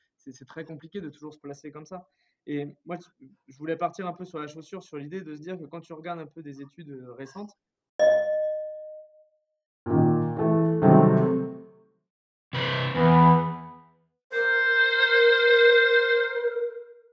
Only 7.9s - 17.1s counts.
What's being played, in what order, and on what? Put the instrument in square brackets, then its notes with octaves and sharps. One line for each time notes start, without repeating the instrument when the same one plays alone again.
[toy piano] D#5
[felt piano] A#2 D#3
E3 A3
C3 D#3 F#3 G3 A3 C4
[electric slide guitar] C3 B4 C5
[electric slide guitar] E2 [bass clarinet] E3 [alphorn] B3
[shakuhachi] A#4 [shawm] C5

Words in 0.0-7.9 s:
C'est très compliqué de toujours se placer comme ça. Et moi, je voulais partir un peu sur la chaussure, sur l'idée de se dire que quand tu regardes un peu des études euh, récentes,